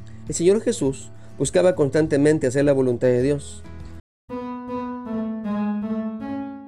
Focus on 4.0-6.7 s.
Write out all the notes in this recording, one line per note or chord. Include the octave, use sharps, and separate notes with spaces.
B3
B3
A3
G#3
A3
C#4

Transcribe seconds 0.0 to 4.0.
El Señor Jesús buscaba constantemente hacer la voluntad de Dios.